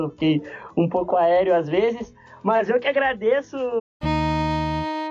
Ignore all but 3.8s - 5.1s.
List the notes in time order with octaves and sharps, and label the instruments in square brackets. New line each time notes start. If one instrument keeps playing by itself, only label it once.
[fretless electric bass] D#2 [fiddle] D#4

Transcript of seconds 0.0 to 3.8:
Eu fiquei um pouco aéreo às vezes. Mas eu que agradeço